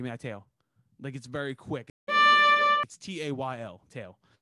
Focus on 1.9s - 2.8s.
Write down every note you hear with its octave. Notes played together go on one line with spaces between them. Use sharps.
D5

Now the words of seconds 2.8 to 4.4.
It's T A Y L tail.